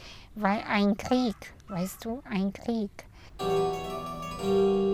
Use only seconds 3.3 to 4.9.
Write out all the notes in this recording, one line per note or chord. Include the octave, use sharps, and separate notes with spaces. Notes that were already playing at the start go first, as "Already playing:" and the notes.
E2 B2 F#3 C#4 G4
C#5
B4
C#5
E5
D5
D5
C#5
B4
G2 D3 G3 C#4 A#4